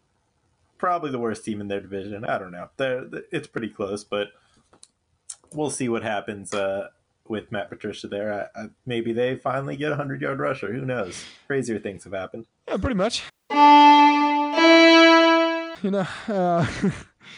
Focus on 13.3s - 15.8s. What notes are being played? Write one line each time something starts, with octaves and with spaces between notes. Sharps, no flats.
D4
E4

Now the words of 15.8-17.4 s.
You know. Uh,